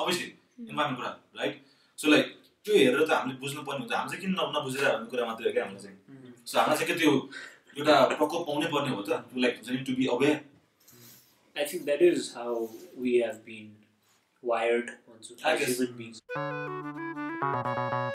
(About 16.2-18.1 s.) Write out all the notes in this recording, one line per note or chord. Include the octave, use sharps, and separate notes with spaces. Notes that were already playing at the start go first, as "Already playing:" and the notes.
B4
D3 C#5
B4
F#4
D4
D4
E4
D4
E4
C#3 F#4
B2 C#5
B2 C#5
B2
B2